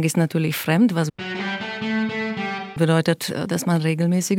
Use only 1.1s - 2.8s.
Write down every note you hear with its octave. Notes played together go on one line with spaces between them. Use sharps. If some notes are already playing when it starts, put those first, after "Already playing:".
F#3
F#3
G3
A3
A3
A3
G3